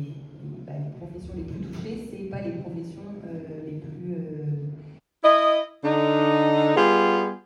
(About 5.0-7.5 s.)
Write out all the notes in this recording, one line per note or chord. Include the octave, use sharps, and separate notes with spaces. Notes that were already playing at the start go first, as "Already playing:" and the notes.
E4 D#5
D3 D#4
G3 B3 F4 G#4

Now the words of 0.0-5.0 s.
bah, les, professions les plus touchées, ce pas les professions euh, les plus euh,